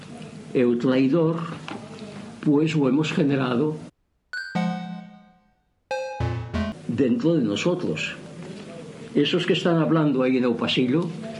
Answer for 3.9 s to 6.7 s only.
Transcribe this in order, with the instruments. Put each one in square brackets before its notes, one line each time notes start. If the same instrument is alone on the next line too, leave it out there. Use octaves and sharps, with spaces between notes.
[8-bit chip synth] F#6 G6
F3 G#3 F#5
C5 G#5
F2 A#2
E2 G#3 A3